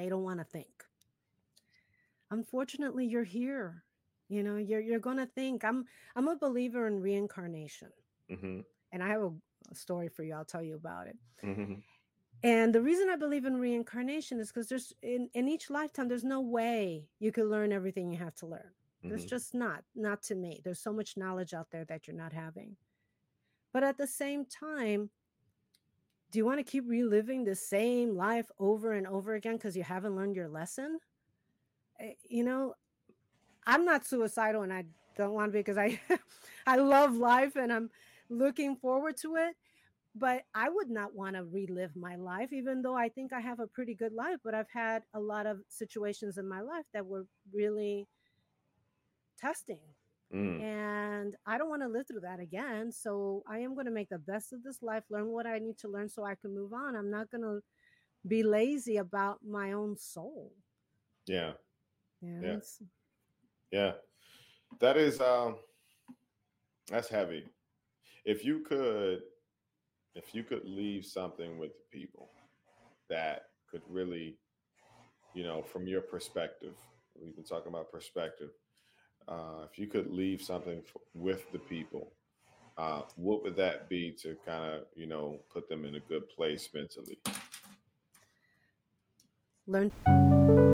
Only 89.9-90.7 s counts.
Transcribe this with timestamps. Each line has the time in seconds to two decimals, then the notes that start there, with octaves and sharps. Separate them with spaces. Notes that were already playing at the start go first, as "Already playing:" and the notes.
90.06 F#2 C#3 G3 C#4 F#5
90.31 D5
90.48 A4
90.57 B4